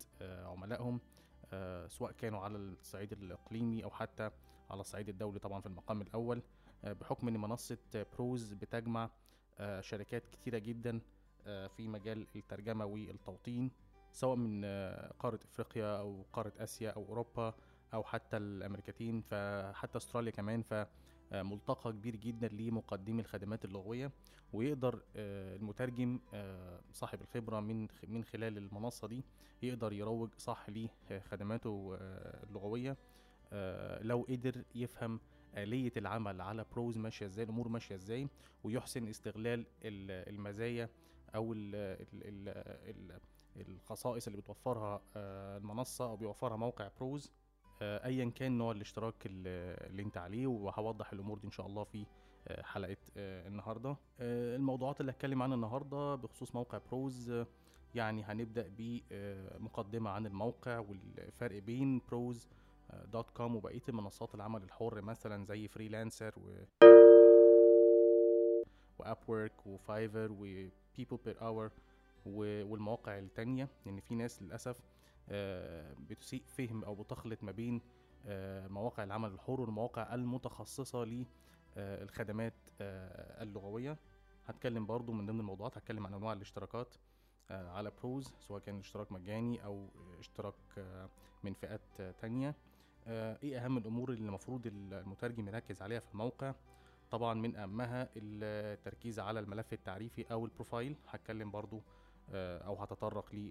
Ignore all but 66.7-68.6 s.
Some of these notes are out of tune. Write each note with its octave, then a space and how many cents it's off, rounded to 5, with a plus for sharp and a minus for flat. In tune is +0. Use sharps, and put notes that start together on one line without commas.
F4 +0 A#4 -30 D5 +0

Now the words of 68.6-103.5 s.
و Upwork و Fiverr و PeoplePerHour والمواقع التانية لأن في ناس للأسف آه، بتسيء فهم أو بتخلط ما بين آه، مواقع العمل الحر والمواقع المتخصصة للخدمات اللغوية. هتكلم برضو من ضمن الموضوعات هتكلم عن أنواع الاشتراكات آه، على ProZ سواء كان اشتراك مجاني أو اشتراك آه، من فئات آه، تانية. آه، إيه أهم الأمور اللي المفروض المترجم يركز عليها في الموقع؟ طبعا من أهمها التركيز على الملف التعريفي أو ال profile. هتكلم برضو آه، أو هتطرق